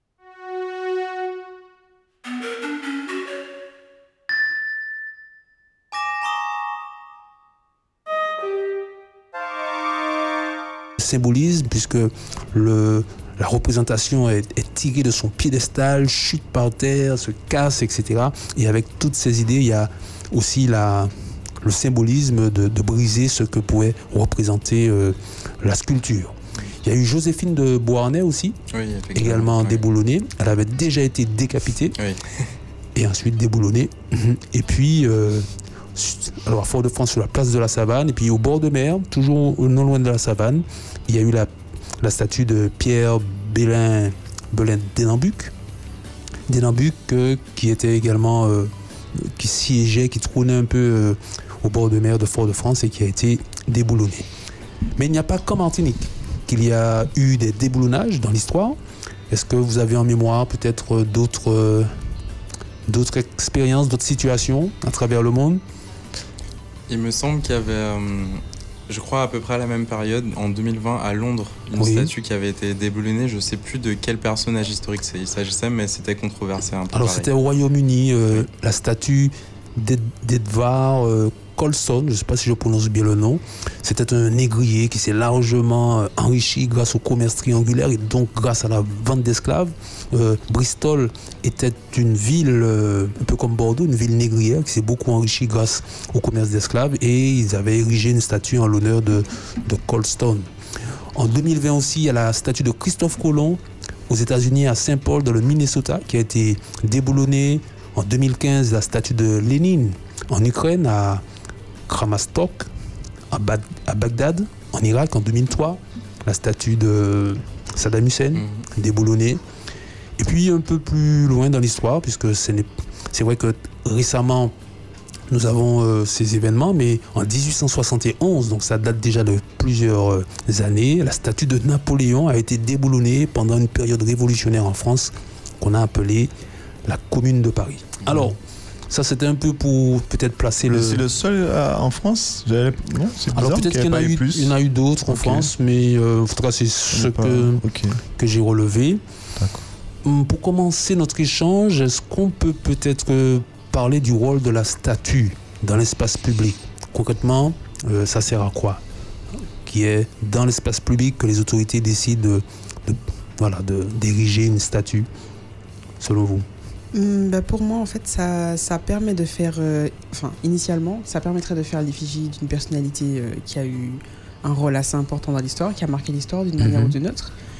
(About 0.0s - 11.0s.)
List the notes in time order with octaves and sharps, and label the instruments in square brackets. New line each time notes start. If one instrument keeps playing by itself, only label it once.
[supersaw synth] F#4
[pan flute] B3
A#4
D4
C#4
F#4
C#5
[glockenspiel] A6
G#5 D6 A#6 E7
G#5 A#5 C#6 D#6
[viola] D#5
G4
[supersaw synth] D#4 C#6 D6 [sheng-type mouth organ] C5 F5 A5